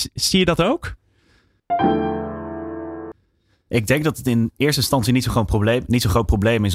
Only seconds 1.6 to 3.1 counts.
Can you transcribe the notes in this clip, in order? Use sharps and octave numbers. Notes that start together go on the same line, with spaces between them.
F5
E2 D3 F3 A3 G5